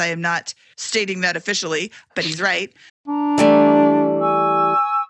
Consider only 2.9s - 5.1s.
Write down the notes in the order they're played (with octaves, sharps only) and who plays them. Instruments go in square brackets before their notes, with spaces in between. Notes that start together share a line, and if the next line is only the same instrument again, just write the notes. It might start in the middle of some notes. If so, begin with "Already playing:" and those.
[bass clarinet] D4 [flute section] A#5
[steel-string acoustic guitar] E3 G3 A3
[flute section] G#5 C#6 E6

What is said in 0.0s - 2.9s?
I am not stating that officially, but he's right.